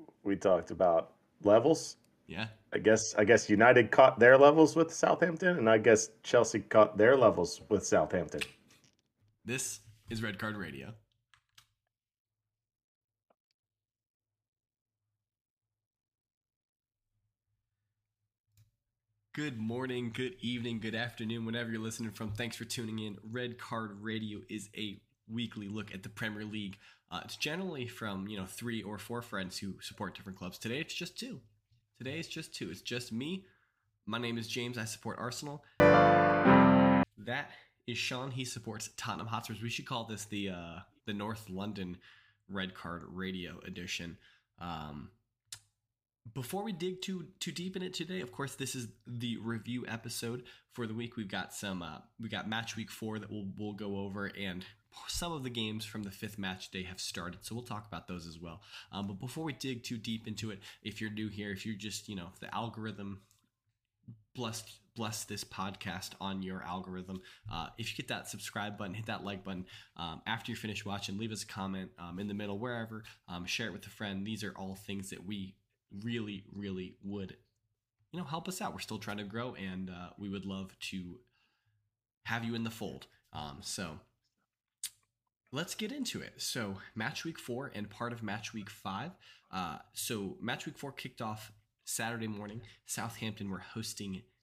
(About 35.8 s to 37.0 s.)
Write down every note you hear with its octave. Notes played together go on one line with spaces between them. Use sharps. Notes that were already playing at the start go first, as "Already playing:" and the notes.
Already playing: G1 G2 D3 F3 B4 D5
D5 F5
F2 C3 G3 C4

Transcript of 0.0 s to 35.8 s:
we talked about levels. Yeah. I guess I guess United caught their levels with Southampton, and I guess Chelsea caught their levels with Southampton. This is Red Card Radio. Good morning, good evening, good afternoon, whenever you're listening from. Thanks for tuning in. Red Card Radio is a weekly look at the Premier League. Uh, it's generally from you know three or four friends who support different clubs. Today it's just two. Today it's just two. It's just me. My name is James. I support Arsenal.